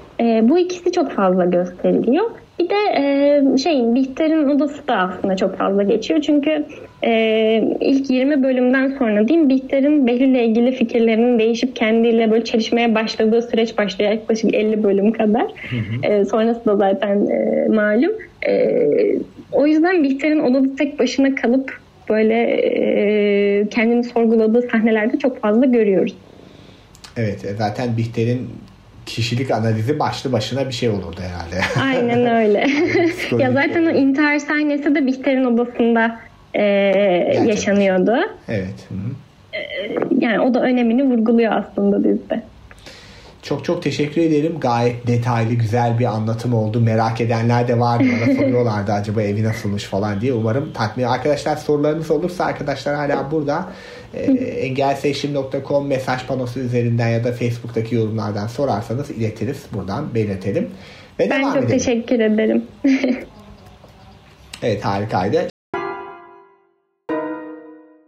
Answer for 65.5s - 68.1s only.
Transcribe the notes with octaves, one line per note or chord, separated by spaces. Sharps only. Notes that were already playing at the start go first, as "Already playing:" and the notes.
F4 G4 F5 G#5 B5
D#4 E4 A#4 B4 A#5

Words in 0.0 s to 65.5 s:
E, bu ikisi çok fazla gösteriliyor. Bir de e, şeyin Bihter'in odası da aslında çok fazla geçiyor. Çünkü e, ilk 20 bölümden sonra diyeyim Bihter'in Behlül'le ilgili fikirlerinin değişip kendiyle böyle çelişmeye başladığı süreç başlıyor. Yaklaşık 50 bölüm kadar. Hı hı. E, sonrası da zaten e, malum. E, o yüzden Bihter'in odada tek başına kalıp böyle e, kendini sorguladığı sahnelerde çok fazla görüyoruz. Evet e, zaten Bihter'in kişilik analizi başlı başına bir şey olurdu herhalde. Aynen öyle. ya zaten o intihar sahnesi de Bihter'in odasında e, yaşanıyordu. Evet. Hı-hı. E, yani o da önemini vurguluyor aslında dizide. Çok çok teşekkür ederim. Gayet detaylı, güzel bir anlatım oldu. Merak edenler de vardı. Bana soruyorlardı acaba evi nasılmış falan diye. Umarım tatmin. Arkadaşlar sorularınız olursa arkadaşlar hala burada. E, engelseçim.com mesaj panosu üzerinden ya da Facebook'taki yorumlardan sorarsanız iletiriz. Buradan belirtelim. Ve ben çok edelim. teşekkür ederim. evet harikaydı.